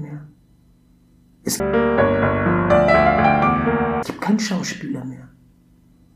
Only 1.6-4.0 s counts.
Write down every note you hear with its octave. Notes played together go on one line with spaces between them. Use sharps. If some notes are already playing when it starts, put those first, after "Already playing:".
Already playing: D2 G3
A#3
G1 C#5
G1
F3
D2 D5
E5
D2
F5
D2
G5
E2 D6
A#3